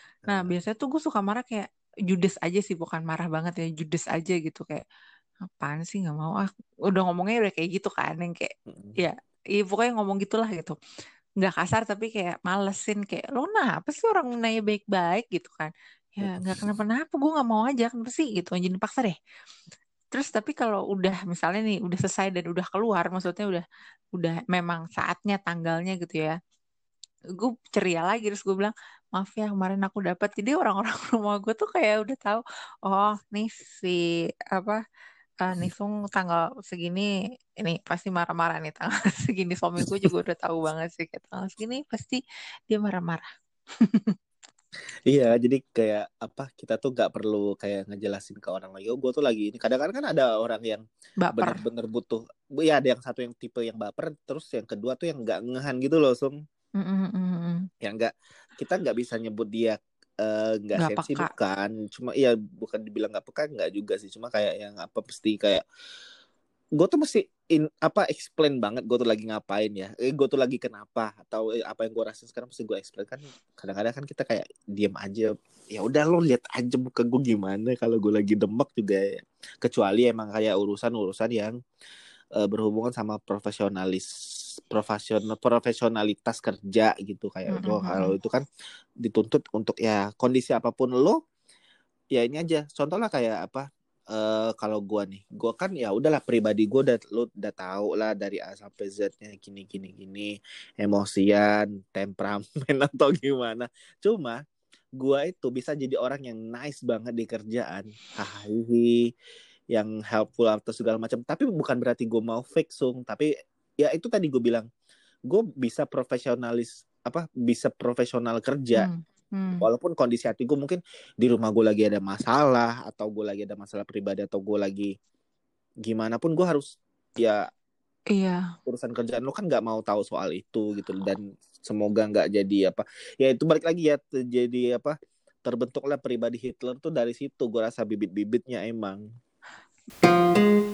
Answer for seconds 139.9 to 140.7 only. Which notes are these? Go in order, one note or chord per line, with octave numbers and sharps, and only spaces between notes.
F3
G#3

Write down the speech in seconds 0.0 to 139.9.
Nah Ah. biasanya tuh gue suka marah kayak judes aja sih bukan marah banget ya judes aja gitu kayak apaan sih nggak mau ah. Udah ngomongnya udah kayak gitu kan yang kayak Mm-mm. ya iya pokoknya ngomong gitulah gitu. Nggak kasar tapi kayak malesin kayak lo kenapa sih orang nanya baik-baik? gitu kan ya nggak kenapa-napa gue nggak mau aja kenapa sih? Gitu jadi paksa deh. Terus tapi kalau udah misalnya nih udah selesai dan udah keluar maksudnya udah udah memang saatnya tanggalnya gitu ya gue ceria lagi. Terus gue bilang maaf ya kemarin aku dapat jadi orang-orang rumah gue tuh kayak udah tahu oh nih si apa eh, Nisung tanggal segini ini pasti marah-marah nih tanggal segini. Suami gue juga udah tahu banget sih kayak tanggal segini pasti dia marah-marah Iya, jadi kayak apa kita tuh gak perlu kayak ngejelasin ke orang lagi. Oh, gue tuh lagi ini. Kadang-kadang kan ada orang yang bener-bener butuh. Ya ada yang satu yang tipe yang baper, terus yang kedua tuh yang nggak ngehan gitu loh, Sum. Mm, mm, mm, mm. Yang nggak kita nggak bisa nyebut dia eh, nggak Nggak sensi peka. bukan. Cuma iya bukan dibilang nggak peka nggak juga sih. Cuma kayak yang apa pasti kayak gue tuh mesti in, apa explain banget gue tuh lagi ngapain ya. Eh gue tuh lagi kenapa atau eh, apa yang gue rasain sekarang mesti gue explain. Kan kadang-kadang kan kita kayak diam aja ya udah lo lihat aja muka gue gimana kalau gue lagi demek juga ya. kecuali emang kayak urusan-urusan yang eh, berhubungan sama profesionalis profesional profesionalitas kerja gitu. Kayak Mm, lo mm, kalau itu kan dituntut untuk ya kondisi apa pun lo ya ini aja. Contoh lah kayak apa eh kalau gua nih gua kan ya udahlah pribadi gua udah lu udah tahu lah dari A sampai Z-nya gini gini gini. Emosian temperamen atau gimana. Cuma gua itu bisa jadi orang yang nice banget di kerjaan. Hahihi yang helpful atau segala macam. Tapi bukan berarti gue mau fake tapi ya itu tadi gue bilang gue bisa profesionalis apa bisa profesional kerja. Hmm, hmm. walaupun kondisi hati gue mungkin di rumah gue lagi ada masalah atau gue lagi ada masalah pribadi atau gue lagi gimana pun gue harus ya iya. urusan kerjaan lo kan nggak mau tahu soal itu gitu. Dan semoga nggak jadi apa ya itu balik lagi ya te- jadi apa terbentuklah pribadi Hitler tuh dari situ gue rasa bibit-bibitnya emang.